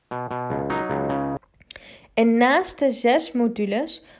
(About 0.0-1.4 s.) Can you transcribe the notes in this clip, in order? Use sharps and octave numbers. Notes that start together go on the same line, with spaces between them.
B2
B2
C#2
F#3 D#4
C#2
C#3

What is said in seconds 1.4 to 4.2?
En naast de zes modules